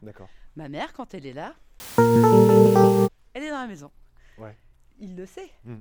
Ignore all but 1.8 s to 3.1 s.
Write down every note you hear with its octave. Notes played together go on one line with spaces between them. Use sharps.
A#2 A#4
A#2
A4
G3
G3 A4
G3
G4
G3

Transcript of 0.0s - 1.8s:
D'accord. Ma mère, quand elle est là,